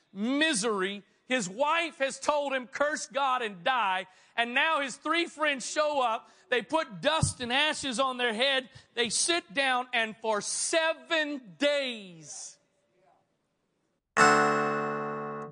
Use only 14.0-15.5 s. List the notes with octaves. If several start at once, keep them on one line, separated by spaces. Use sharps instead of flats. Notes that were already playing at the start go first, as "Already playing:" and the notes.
D2 C4 D4 F#5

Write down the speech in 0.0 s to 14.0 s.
misery. His wife has told him, curse God and die. And now his three friends show up. They put dust and ashes on their head. They sit down and for seven days.